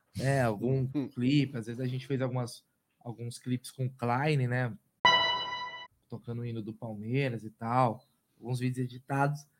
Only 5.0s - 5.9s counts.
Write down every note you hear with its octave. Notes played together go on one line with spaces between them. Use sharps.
B5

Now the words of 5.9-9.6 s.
Tocando o hino do Palmeiras e tal, alguns vídeos editados.